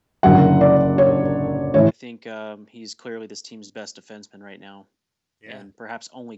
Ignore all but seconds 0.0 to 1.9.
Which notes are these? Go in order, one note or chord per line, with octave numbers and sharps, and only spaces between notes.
F#1 F#2 D3 F#3 F#5
D5
C#5
A2 E3 C#5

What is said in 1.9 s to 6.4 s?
think um, he's clearly this team's best defenseman right now, yeah. and perhaps only